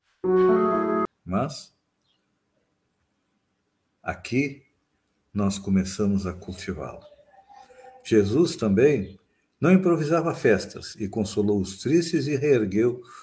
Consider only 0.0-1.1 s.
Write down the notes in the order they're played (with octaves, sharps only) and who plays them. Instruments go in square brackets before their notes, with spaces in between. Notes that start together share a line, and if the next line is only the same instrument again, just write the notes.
[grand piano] F#3 [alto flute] F#4
[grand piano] A3
[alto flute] G#4
[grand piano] E4
[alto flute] G#4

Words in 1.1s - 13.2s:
mas aqui nós começamos a cultivá-la. Jesus também não improvisava festas e consolou os tristes e reergueu